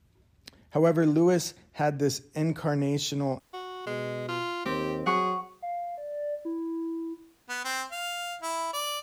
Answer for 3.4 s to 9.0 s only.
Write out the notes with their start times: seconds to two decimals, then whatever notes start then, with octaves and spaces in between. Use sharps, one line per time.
3.53 F#4
3.87 B2 G#3
4.28 F4
4.66 D#2 C4 G4
5.06 F#3 G#4 F#5 C#6
5.62 F5
5.98 D5
6.45 E4
7.49 B3
7.65 C4
7.92 F5
8.42 E4
8.73 D5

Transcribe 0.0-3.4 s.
However, Lewis had this incarnational